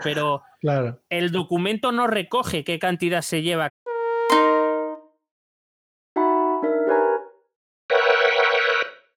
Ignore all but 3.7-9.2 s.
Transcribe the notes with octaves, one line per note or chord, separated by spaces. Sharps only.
A#4
D#4 C6
D#4 F#4 E5 F#5 A5 B5
D4 D#4 A#4 E5
G4 A#4 B4 C#5 G#5 A#5
A#4 B4 C#5 E5 F#5 G5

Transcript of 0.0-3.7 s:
pero Claro. el documento no recoge qué cantidad se lleva